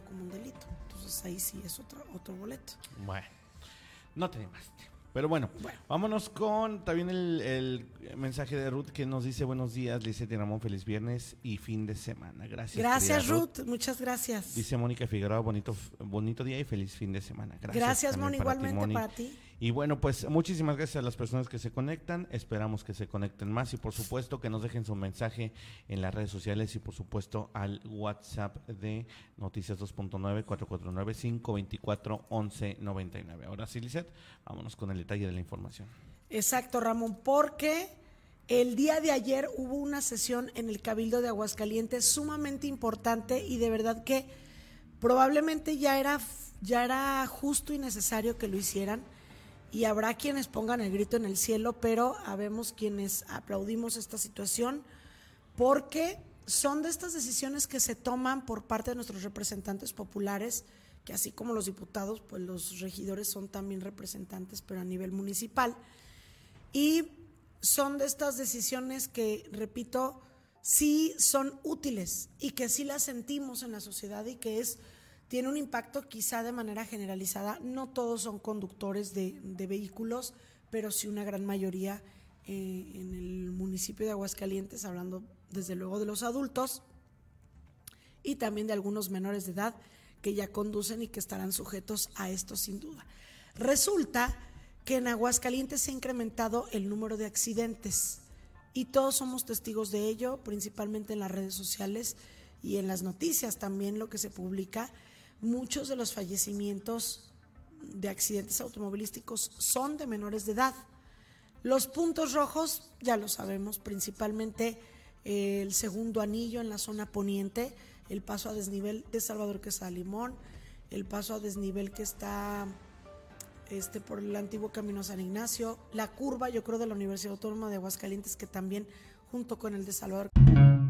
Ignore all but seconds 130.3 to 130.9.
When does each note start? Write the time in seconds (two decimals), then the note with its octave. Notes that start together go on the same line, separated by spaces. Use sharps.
130.36 C3
130.47 D#3
130.56 C#3